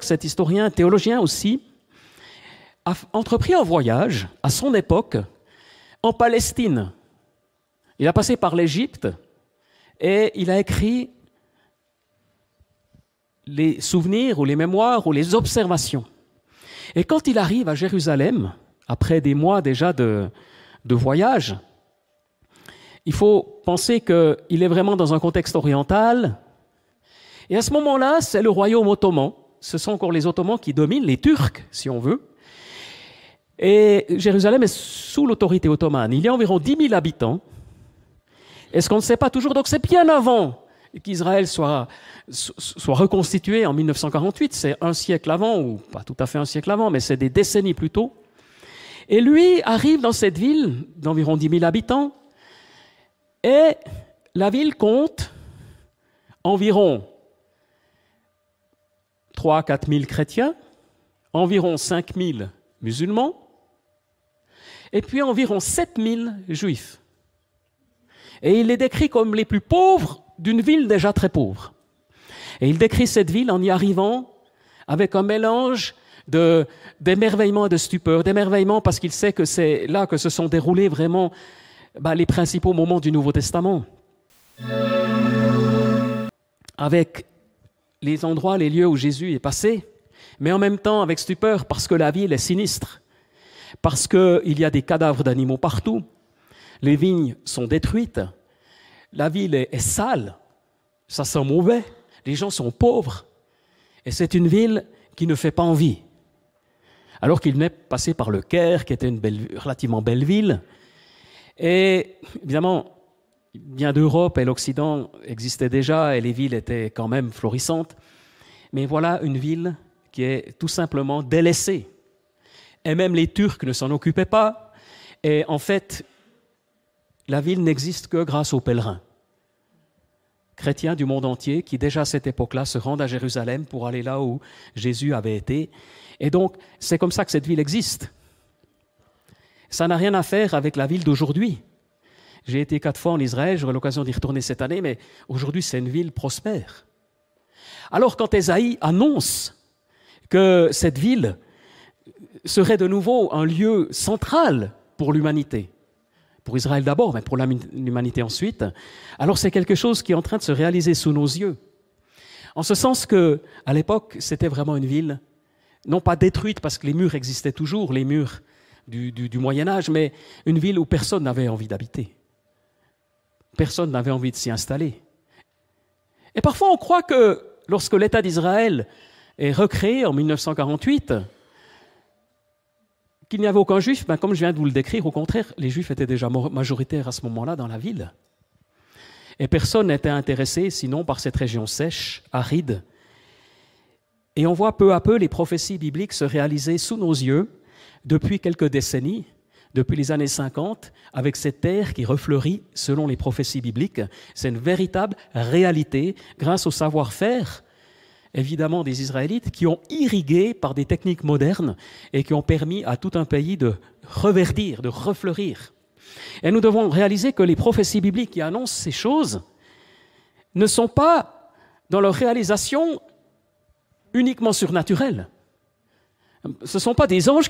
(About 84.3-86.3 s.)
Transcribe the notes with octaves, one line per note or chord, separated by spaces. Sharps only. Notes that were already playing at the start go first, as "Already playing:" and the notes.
B2 A3 C#5 E6 A6